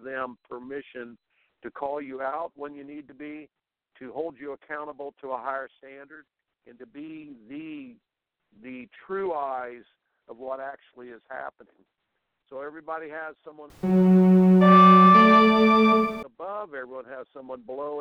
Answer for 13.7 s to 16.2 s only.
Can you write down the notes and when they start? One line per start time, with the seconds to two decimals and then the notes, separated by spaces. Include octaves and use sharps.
13.83 F#3
14.62 D5
15.14 A3 D6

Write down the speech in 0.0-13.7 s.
them permission to call you out when you need to be, to hold you accountable to a higher standard, and to be the the true eyes of what actually is happening. So everybody has someone